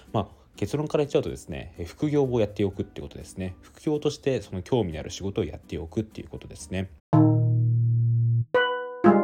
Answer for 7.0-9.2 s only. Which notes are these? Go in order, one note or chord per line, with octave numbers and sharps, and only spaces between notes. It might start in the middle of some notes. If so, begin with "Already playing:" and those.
A#2 D#3
B4
G3 G#3 F4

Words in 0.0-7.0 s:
まあ結論から言っちゃうとですね副業をやっておくってことですね。副業としてその興味のある仕事をやっておくっていうことですね。